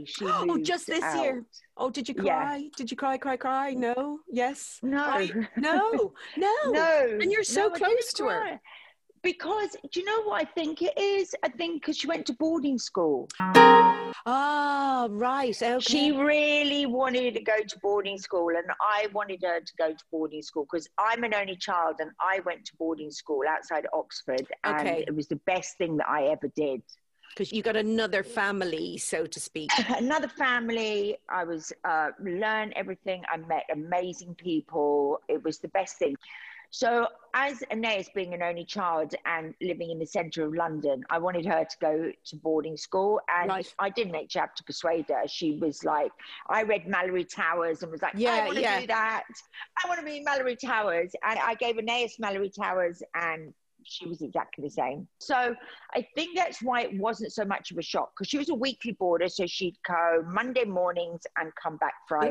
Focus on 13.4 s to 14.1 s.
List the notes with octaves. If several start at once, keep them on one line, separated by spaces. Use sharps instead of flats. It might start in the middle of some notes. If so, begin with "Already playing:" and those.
Already playing: F#3
C4 G#4 A#4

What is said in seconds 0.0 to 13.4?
She Oh, moved just this out. year. Oh, did you Yeah. cry? Did you cry, cry, cry? No? Yes? No. Why? No. No. No, And you're so no, close to her. Because do you know what I think it is? I think because she went to boarding school.